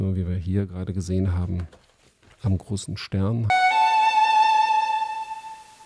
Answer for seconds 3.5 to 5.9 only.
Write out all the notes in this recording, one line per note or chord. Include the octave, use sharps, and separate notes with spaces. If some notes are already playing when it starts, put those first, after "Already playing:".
Already playing: F#5
A5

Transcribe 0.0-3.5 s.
nur, wie wir hier gerade gesehen haben, am großen Stern